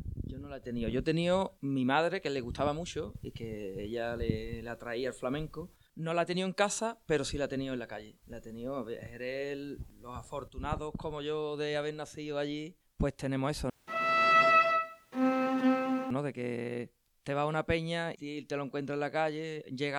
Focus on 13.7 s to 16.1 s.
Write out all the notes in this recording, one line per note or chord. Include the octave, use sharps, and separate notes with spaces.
E5
C4
C4